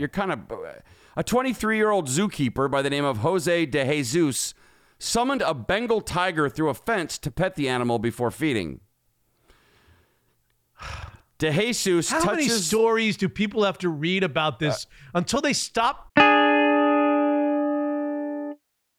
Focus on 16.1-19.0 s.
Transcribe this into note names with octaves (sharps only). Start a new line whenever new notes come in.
D4 G#4